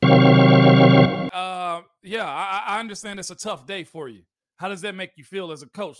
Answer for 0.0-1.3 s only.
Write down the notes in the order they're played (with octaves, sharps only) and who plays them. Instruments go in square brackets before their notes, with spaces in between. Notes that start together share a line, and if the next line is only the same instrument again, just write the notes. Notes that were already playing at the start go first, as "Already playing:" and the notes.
[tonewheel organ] C3 D#3 F#3 C4 F5 C#6